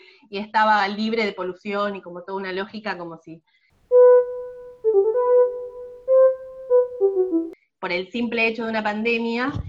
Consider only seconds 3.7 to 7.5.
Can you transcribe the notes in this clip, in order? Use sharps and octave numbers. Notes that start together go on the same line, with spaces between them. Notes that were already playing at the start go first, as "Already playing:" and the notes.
B4
A4
G4
A4
B4
C5
B4
G4
F#4
E4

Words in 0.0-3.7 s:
y estaba libre de polución y como toda una lógica como si